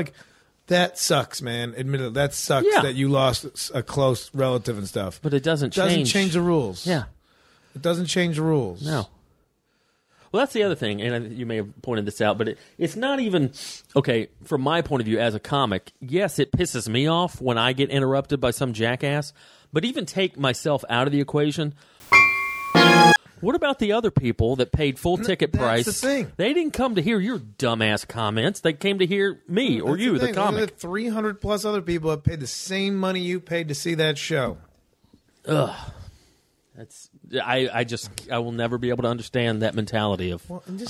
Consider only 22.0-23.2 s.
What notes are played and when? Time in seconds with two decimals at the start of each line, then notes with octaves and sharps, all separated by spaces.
22.12 C#6 C7 D7
22.75 E3 F3 A#3 C#4 F4 A#4 G#5 G#6